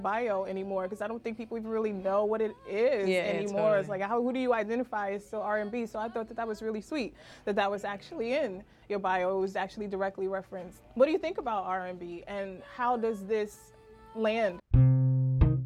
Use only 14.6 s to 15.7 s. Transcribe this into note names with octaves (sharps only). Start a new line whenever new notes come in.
C3
D#3